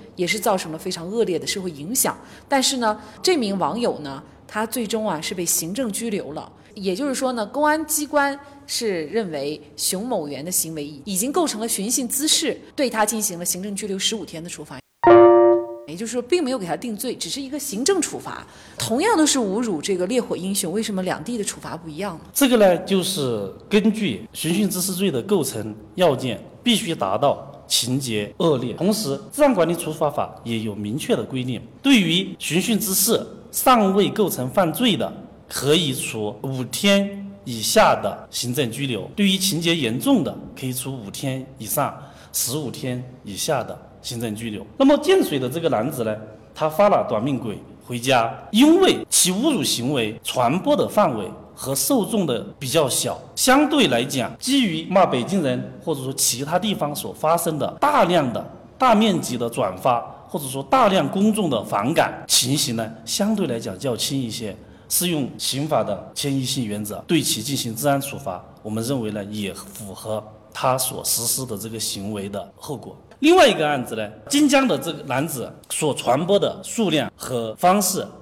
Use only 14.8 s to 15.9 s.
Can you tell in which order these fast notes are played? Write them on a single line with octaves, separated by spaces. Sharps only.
A#5 F4 D5